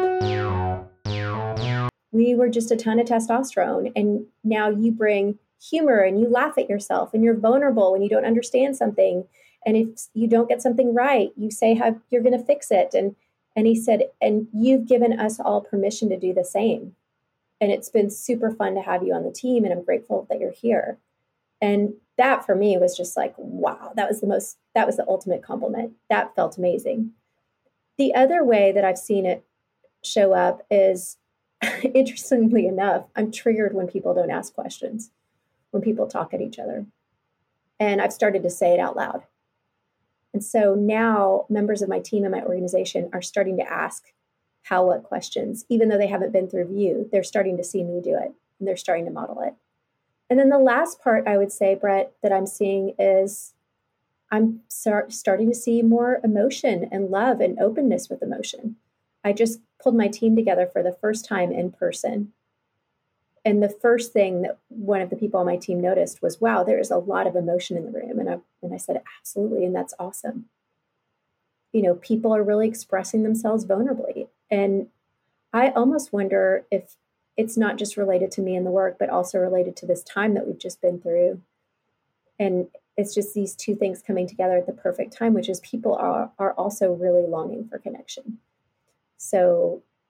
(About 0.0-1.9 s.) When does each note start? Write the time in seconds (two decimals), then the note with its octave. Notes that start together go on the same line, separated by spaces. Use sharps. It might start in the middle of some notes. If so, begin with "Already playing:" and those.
Already playing: F#4
0.21 G#2
0.49 F#2
1.05 G#2
1.34 A2
1.56 A2
1.62 B2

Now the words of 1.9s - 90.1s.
We were just a ton of testosterone, and now you bring humor and you laugh at yourself and you're vulnerable when you don't understand something. And if you don't get something right, you say how you're going to fix it. And and he said, and you've given us all permission to do the same. And it's been super fun to have you on the team, and I'm grateful that you're here. And that for me was just like, wow, that was the most, that was the ultimate compliment. That felt amazing. The other way that I've seen it show up is interestingly enough, I'm triggered when people don't ask questions, when people talk at each other. And I've started to say it out loud. And so now members of my team and my organization are starting to ask how, what questions, even though they haven't been through view, they're starting to see me do it and they're starting to model it. And then the last part I would say, Brett, that I'm seeing is I'm start, starting to see more emotion and love and openness with emotion. I just pulled my team together for the first time in person. And the first thing that one of the people on my team noticed was, wow, there is a lot of emotion in the room. And I, and I said, absolutely. And that's awesome. You know, people are really expressing themselves vulnerably. And I almost wonder if it's not just related to me and the work, but also related to this time that we've just been through. And it's just these two things coming together at the perfect time, which is people are, are also really longing for connection. So